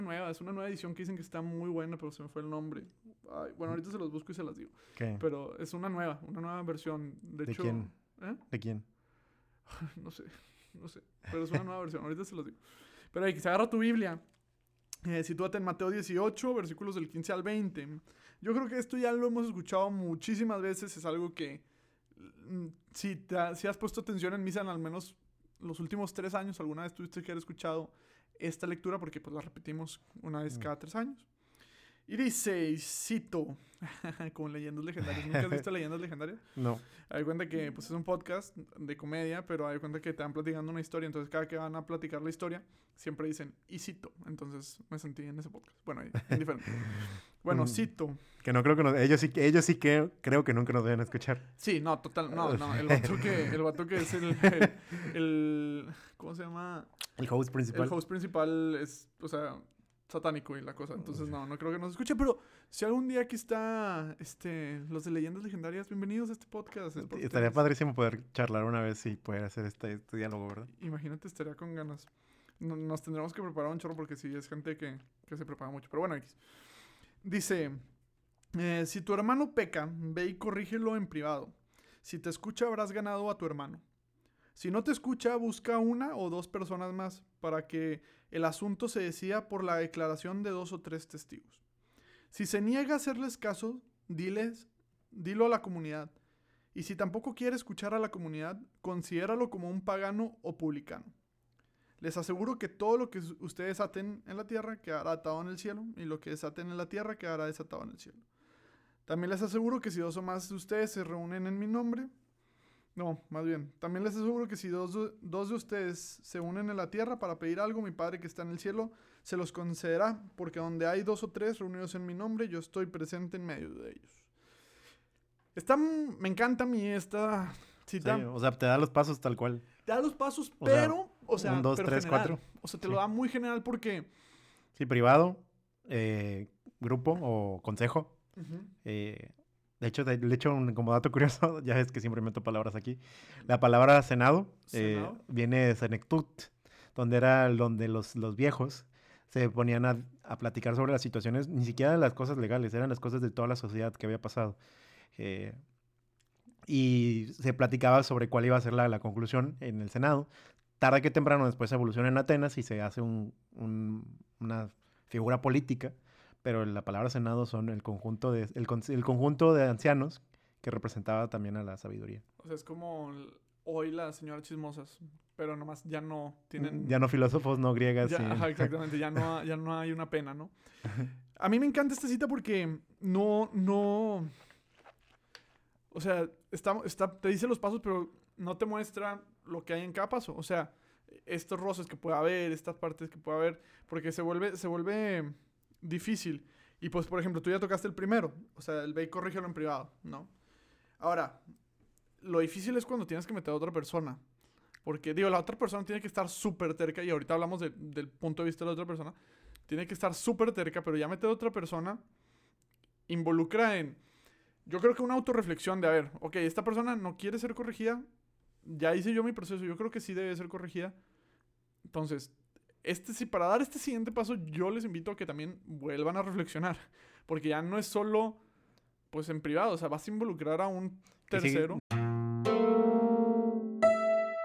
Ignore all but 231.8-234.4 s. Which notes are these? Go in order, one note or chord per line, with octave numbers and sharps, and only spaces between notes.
A#2
G3 A3 A#3 C4
E5